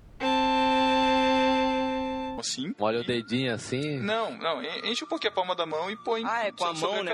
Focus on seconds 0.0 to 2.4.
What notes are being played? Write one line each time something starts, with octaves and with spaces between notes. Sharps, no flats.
C4 A5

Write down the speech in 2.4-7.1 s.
assim. Molha o E- dedinho assim. Não, não, en- enche um pouquinho a palma da mão e põe Ah, é com a mão, né?